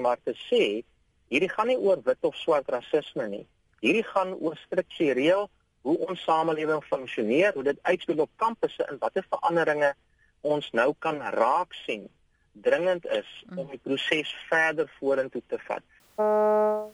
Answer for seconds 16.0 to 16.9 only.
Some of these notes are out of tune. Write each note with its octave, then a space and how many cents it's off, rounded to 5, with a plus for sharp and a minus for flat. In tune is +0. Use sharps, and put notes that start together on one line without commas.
G#3 +40